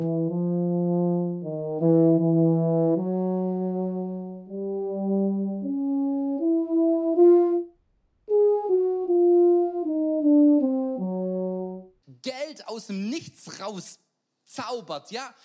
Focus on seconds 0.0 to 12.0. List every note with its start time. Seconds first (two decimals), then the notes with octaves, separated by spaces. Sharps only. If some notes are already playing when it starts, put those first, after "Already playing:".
Already playing: E3
0.28 F3
1.43 D#3
1.81 E3
2.19 E3
2.96 F#3
4.49 G3
5.63 C#4
6.39 E4
7.16 F4
8.30 G#4
8.69 F#4
9.07 F4
9.84 D#4
10.22 D4
10.60 C4
10.98 F#3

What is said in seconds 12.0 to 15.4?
Geld aus dem Nichts raus zaubert, ja.